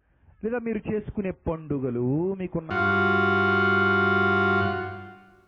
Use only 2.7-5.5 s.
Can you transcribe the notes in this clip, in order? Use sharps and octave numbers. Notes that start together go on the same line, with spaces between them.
G2 F4 F#4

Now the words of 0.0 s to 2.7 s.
లేదా మీరు చేసుకునే పండుగలు మీకున్న